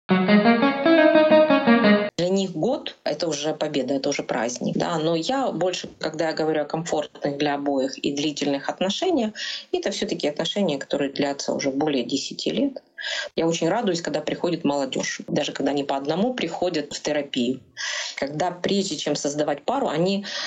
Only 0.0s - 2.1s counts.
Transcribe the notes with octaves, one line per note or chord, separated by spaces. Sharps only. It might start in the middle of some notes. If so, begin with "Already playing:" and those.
F#3
G#3
A#3
C#4
E4
D#4
D#4
D#4
C#4
A#3
G#3